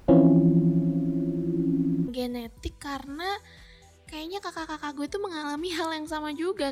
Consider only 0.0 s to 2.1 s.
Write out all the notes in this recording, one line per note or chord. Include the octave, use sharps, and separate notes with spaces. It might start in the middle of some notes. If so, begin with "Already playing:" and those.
E3 F3 C4 C#4 E4 F4